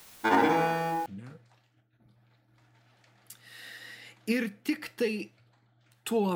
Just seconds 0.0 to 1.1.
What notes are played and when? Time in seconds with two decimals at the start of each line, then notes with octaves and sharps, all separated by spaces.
0.24 A2
0.30 F#2
0.36 A#2
0.43 D#3
0.49 E3